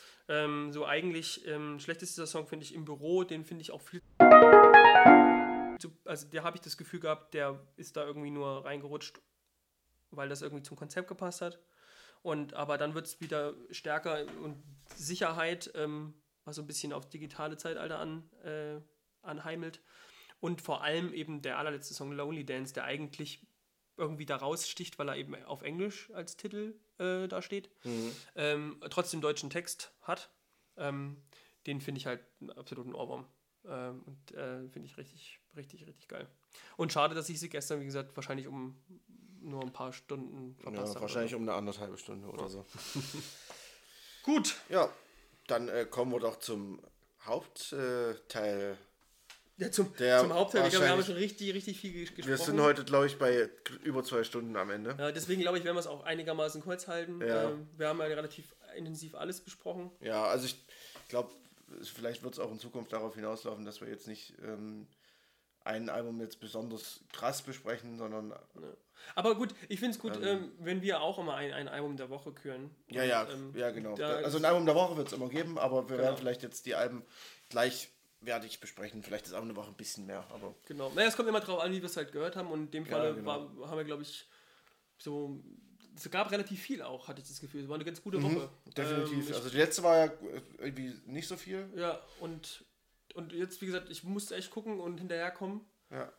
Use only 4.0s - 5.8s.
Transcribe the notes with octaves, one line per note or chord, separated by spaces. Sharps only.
B3 D#4 F#4 F5
D#5
A#4
G#4
A#4
G#5
A#5
F#5
B3 D4 F4 F5